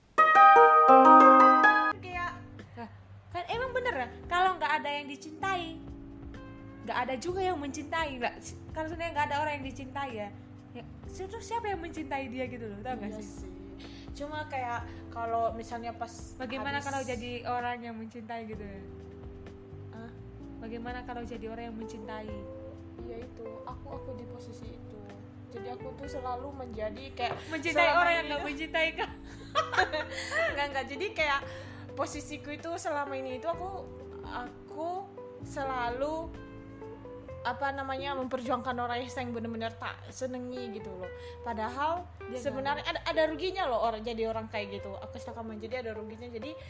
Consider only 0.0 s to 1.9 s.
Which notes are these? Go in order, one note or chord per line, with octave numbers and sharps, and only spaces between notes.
D#5
G5
A#4
C4
D#4
C5
B5
G#5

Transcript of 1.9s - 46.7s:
kayak Nah, kan emang bener ya? Kalau nggak ada yang dicintai nggak ada juga yang mencintai. Nggak kalau sebenarnya nggak ada orang yang dicintai ya ya terus siapa yang mencintai dia gitu loh tau nggak Iya sih? sih. cuma kayak kalau misalnya pas bagaimana habis- kalau jadi orang yang mencintai gitu ya? Hah? bagaimana kalau jadi orang yang mencintai iya itu aku aku di posisi itu. Jadi aku tuh selalu menjadi kayak mencintai orang yang nggak mencintai kan nggak nggak. Jadi kayak posisiku itu selama ini itu aku aku selalu apa namanya memperjuangkan orang yang benar-benar tak senengi gitu loh. Padahal Dia sebenarnya ada ada ruginya loh orang jadi orang kayak gitu. Aku suka menjadi ada ruginya. Jadi